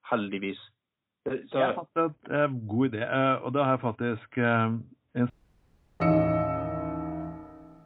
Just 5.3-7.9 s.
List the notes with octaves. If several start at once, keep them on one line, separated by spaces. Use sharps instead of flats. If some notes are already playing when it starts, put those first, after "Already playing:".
A1 D#2 C#4 D#5 E6 C#7